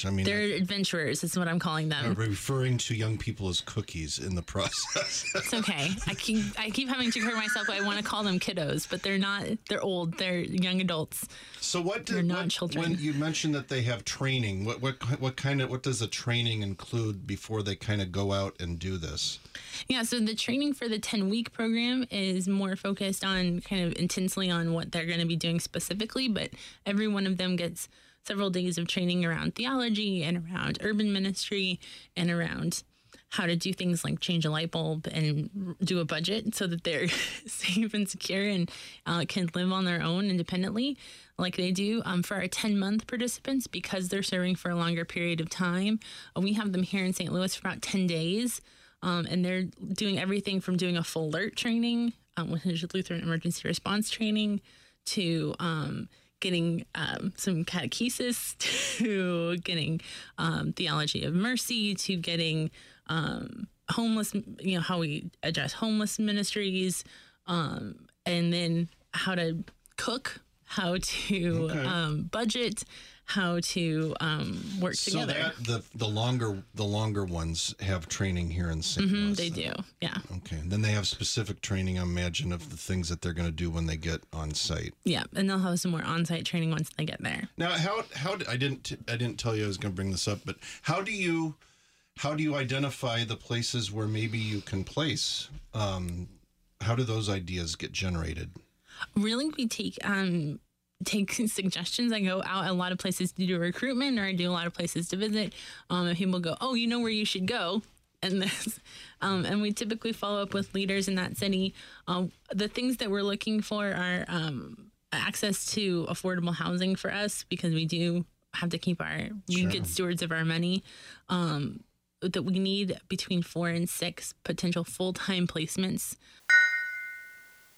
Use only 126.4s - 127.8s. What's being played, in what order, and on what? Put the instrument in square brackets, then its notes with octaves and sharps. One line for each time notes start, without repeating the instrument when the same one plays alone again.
[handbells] F#6 A#6 C7